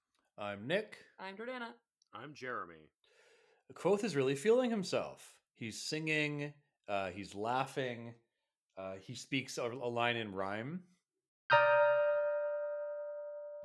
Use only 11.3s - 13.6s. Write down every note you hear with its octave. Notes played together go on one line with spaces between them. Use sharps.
D5 A#5 D#6 F6 G6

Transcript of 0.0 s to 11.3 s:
I'm Nick. I'm Jordana. I'm Jeremy. Kvothe is really feeling himself. He's singing, uh, he's laughing, uh, he speaks a, a line in rhyme.